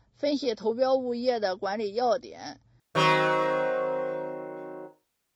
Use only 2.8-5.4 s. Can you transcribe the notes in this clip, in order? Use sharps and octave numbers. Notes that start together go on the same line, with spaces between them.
D#3 F#3 C4